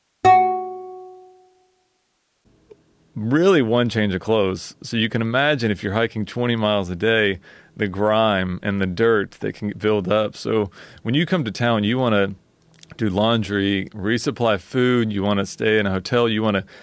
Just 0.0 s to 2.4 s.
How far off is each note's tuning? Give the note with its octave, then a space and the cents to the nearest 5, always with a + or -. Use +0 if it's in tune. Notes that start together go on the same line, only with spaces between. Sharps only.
F#4 +0